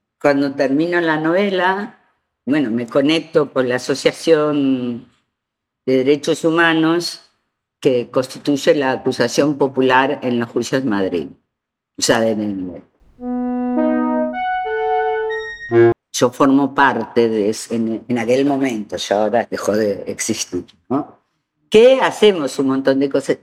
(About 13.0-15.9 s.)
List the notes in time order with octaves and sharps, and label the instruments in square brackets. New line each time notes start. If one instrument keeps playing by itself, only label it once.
[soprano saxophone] B3
[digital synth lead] D#4
F#5
[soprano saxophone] A4
[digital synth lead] A#6
[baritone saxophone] A#2 [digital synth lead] F4